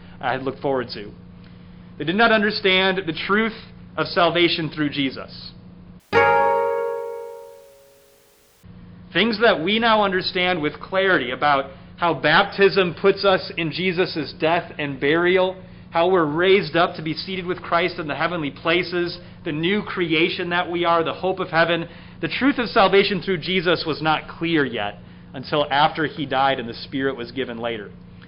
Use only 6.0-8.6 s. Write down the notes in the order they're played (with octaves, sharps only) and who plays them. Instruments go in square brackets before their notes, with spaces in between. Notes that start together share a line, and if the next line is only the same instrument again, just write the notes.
[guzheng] G#4 A#4 C#5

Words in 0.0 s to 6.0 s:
uh, had looked forward to. They did not understand the truth of salvation through Jesus.